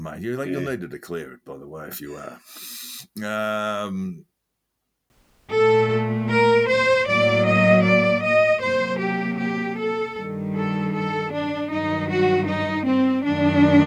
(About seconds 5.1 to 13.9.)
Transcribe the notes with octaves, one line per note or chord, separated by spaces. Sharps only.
A#2 A3 A4
A#4
C5
A2 F#3 A#3 D5
D#5
D5
D#5
C3 F#3 A#3 C5
G4
G4
A4
G2 D#3 G3
A4
A4
D4
G2 D#3 F#3 D#4
F#4
D#4
C4
F#2 D#3 A3 D4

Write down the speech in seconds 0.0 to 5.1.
mate. You're like, You'll need to declare it, by the way, if you are. Um,